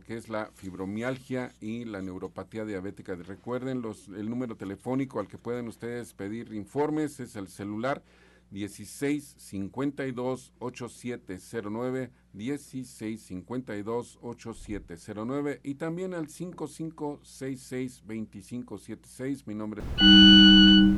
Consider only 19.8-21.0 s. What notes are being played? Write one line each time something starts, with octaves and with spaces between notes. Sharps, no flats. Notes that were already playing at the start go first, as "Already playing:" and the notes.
G3 D#4 F#6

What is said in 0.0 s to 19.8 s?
que es la fibromialgia y la neuropatía diabética. Recuerden los, el número telefónico al que pueden ustedes pedir informes, es el celular 16 52 8709 16 52 8709 y también al 5566 2576 mi nombre